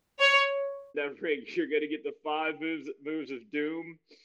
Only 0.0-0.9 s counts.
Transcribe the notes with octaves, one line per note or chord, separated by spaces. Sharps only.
C#5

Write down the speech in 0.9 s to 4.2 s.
that ring. You're gonna get the five moves moves of doom,